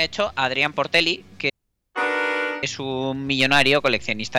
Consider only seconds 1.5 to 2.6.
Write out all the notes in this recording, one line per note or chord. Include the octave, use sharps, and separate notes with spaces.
B3 D4 D#4 F#4 G#4 A#4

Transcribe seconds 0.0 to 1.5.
hecho Adrián Portelli, que